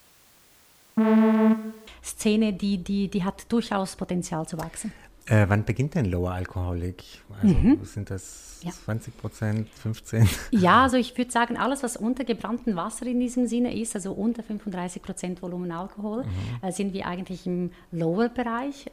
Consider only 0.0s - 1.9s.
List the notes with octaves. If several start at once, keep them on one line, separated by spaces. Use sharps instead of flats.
A3